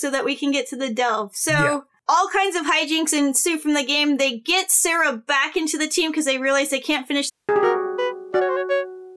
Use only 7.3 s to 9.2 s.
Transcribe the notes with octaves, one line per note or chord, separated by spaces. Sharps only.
G#4
G4
F#4 A#4
B4
F#4 D5
C#5
C5
C#5
C#5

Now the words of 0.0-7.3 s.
so that we can get to the delve. So, Yeah. all kinds of hijinks ensue from the game. They get Sarah back into the team because they realize they can't finish